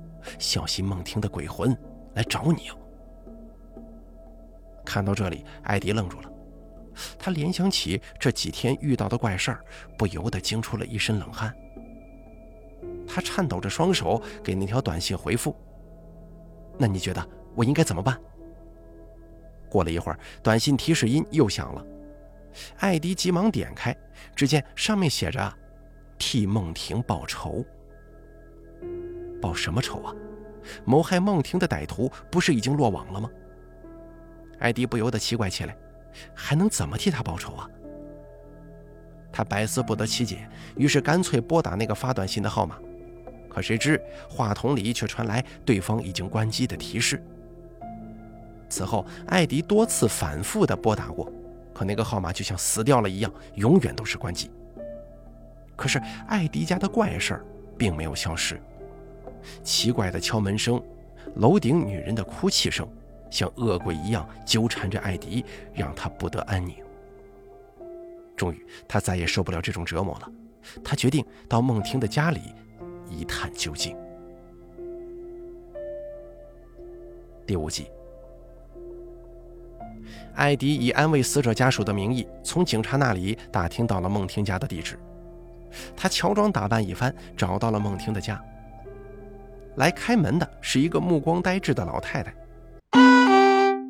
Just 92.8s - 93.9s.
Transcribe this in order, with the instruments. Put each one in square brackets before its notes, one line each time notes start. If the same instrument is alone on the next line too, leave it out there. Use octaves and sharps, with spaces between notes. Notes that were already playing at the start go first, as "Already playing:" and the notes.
[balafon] C4 [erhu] B4
[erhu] G4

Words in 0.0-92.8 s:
小心孟婷的鬼魂来找你哦。”看到这里，艾迪愣住了。他联想起这几天遇到的怪事儿，不由得惊出了一身冷汗。他颤抖着双手给那条短信回复：“那你觉得我应该怎么办？”过了一会儿，短信提示音又响了。艾迪急忙点开，只见上面写着：“替梦婷报仇。”报什么仇啊？谋害梦婷的歹徒不是已经落网了吗？艾迪不由得奇怪起来，还能怎么替他报仇啊？他百思不得其解，于是干脆拨打那个发短信的号码。可谁知话筒里却传来对方已经关机的提示。此后，艾迪多次反复的拨打过，可那个号码就像死掉了一样，永远都是关机。可是艾迪家的怪事儿并没有消失，奇怪的敲门声，楼顶女人的哭泣声。像恶鬼一样纠缠着艾迪，让他不得安宁。终于，他再也受不了这种折磨了。他决定到孟婷的家里一探究竟。第五集，艾迪以安慰死者家属的名义，从警察那里打听到了孟婷家的地址。他乔装打扮一番，找到了孟婷的家。来开门的是一个目光呆滞的老太太。